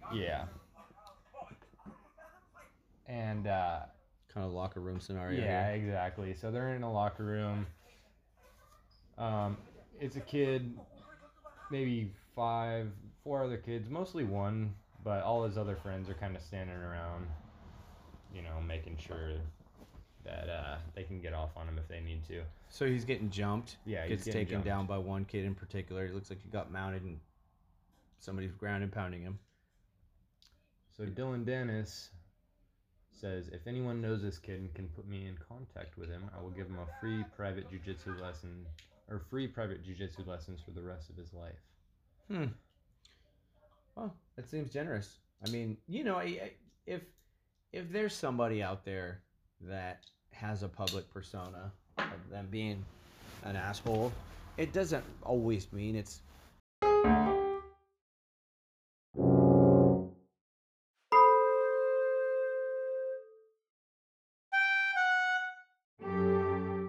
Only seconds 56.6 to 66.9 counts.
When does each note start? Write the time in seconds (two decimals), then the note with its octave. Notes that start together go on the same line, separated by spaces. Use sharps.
56.82 G#4
57.04 D2
57.26 G4
59.17 C#2 F#2 C3
61.12 A4 C5 B5 D#6 C7
64.53 G5
64.96 F#5
66.02 F#2 G4 A4